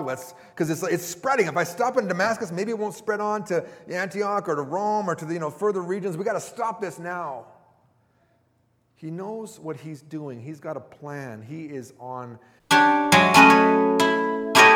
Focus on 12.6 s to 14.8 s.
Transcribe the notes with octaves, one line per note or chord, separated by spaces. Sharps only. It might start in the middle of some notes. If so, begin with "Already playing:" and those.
D4 G4 C#5
F#3 G#3 C#5 E5
A3 C#4 B4 D#5
C#5
E4
A3 E4 G4 A#4 C#5 D#5